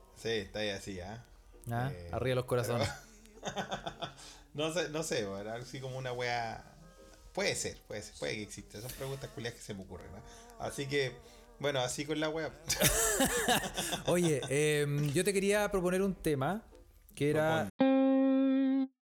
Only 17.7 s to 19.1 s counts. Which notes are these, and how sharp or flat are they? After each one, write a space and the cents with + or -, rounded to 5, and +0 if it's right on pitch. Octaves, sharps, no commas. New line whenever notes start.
C4 +35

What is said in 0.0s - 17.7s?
Sí, está ahí así, ¿ah? Ah, Eh, Arriba los corazones. No sé, no sé, weón, así como una wea. Puede ser, puede ser, puede que exista. Son preguntas culias que se me ocurren, ¿no? Así que, bueno, así con la wea. Oye, em, yo te quería proponer un tema que era.